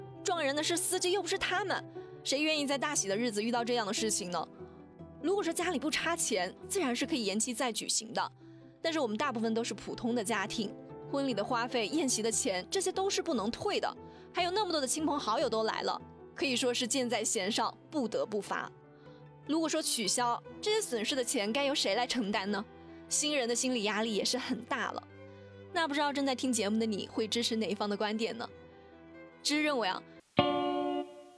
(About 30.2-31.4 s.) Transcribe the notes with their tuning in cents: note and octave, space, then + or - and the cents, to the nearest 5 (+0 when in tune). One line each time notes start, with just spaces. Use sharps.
D4 -30 F4 +45 D5 +0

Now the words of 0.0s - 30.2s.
撞人的是司机，又不是他们，谁愿意在大喜的日子遇到这样的事情呢？如果说家里不差钱，自然是可以延期再举行的，但是我们大部分都是普通的家庭。婚礼的花费、宴席的钱，这些都是不能退的。还有那么多的亲朋好友都来了，可以说是箭在弦上，不得不发。如果说取消这些损失的钱，该由谁来承担呢？新人的心理压力也是很大了。那不知道正在听节目的你会支持哪一方的观点呢？芝认为啊，